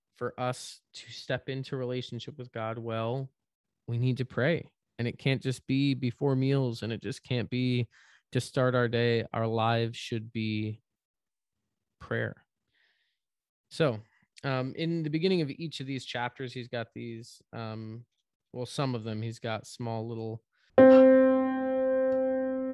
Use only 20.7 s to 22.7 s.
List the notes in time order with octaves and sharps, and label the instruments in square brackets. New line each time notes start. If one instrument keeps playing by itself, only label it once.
[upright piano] C4